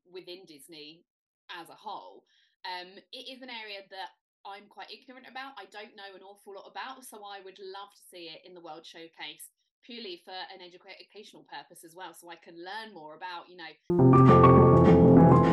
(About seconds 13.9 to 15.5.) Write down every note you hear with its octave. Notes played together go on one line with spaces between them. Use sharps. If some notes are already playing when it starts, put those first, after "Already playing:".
Already playing: F3
C3
C3 D6
F2 D6
C3 C#6
F2
E3
F2
F1
E3
E3 C6